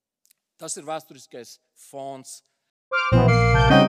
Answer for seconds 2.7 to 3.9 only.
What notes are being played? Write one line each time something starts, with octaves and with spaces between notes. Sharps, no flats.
C5 D6 F6
A#1 B2 E3 B3 C4
A#3 C7
C3 A5 G6
C#3 G3 C4 D#4 F#4 G5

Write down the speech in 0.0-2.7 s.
Tas ir vēsturiskais fons.